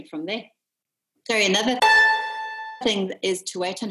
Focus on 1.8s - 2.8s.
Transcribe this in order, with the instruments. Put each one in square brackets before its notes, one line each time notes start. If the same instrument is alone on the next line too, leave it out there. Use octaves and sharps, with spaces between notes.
[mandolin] A5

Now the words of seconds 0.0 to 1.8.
it from there. Sorry, another